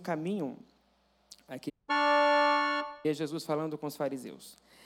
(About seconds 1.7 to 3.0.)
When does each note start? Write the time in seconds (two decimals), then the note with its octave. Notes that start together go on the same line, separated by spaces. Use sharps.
1.90 D4 D5 C#6 F6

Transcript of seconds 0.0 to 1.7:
caminho, aqui